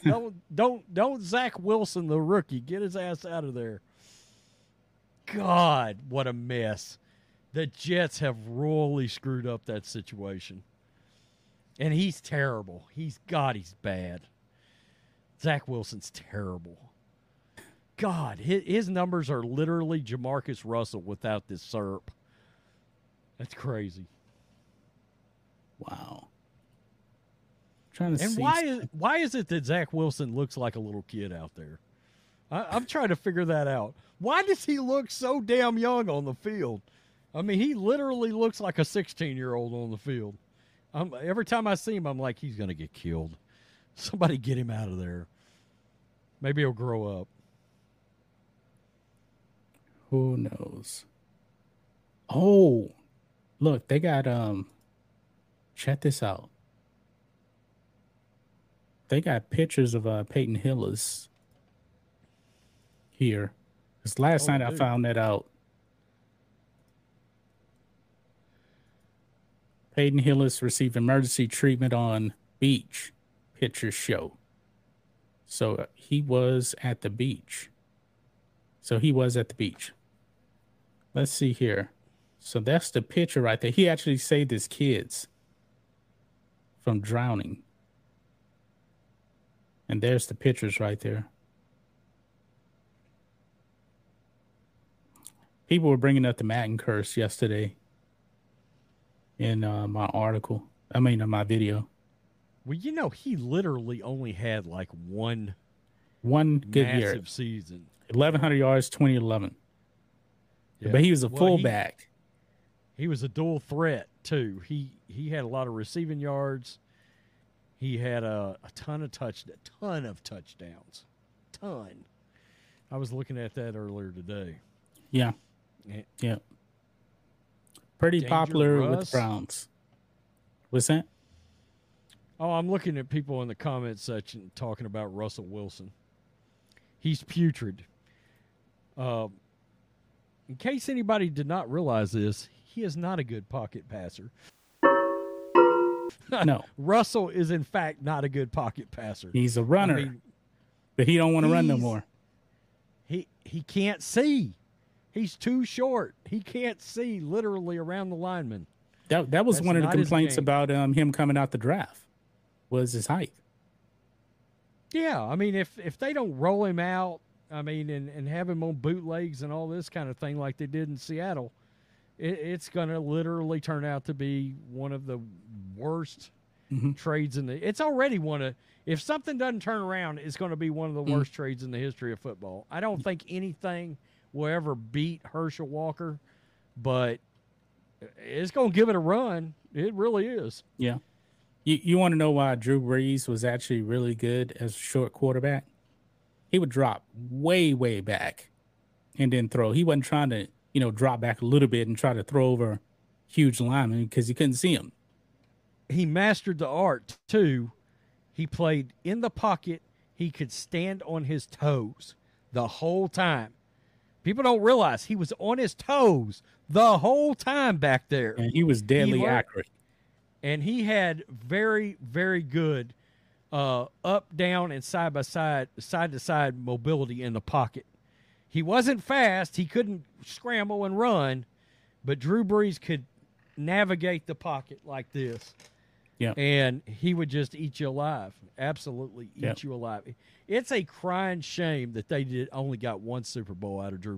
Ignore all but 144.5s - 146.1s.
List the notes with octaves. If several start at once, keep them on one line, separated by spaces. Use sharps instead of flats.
E4 G4 A#4 C#5
F4 G#4 B4 A#5 C6